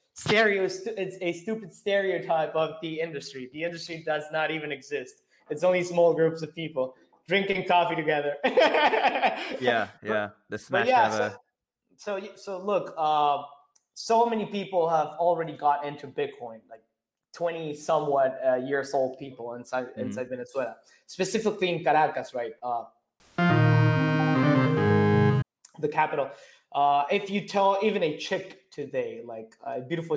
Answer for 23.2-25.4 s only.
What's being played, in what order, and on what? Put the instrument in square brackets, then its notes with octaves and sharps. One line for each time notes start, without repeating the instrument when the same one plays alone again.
[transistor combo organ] F3
[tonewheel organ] A#2 [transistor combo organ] D#3
[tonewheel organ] D#4
C4
C4
[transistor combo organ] C3
[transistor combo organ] D3 [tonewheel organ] D#3
[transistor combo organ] C3
[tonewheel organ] D#3
[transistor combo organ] G#2
[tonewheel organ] D#3
C3